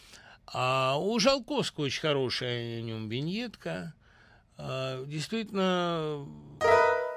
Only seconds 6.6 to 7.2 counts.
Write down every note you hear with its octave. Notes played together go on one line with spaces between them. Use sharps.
A#4 B4 D#5 E5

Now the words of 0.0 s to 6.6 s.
А у Жалковского очень хорошая о нем виньетка. А, действительно,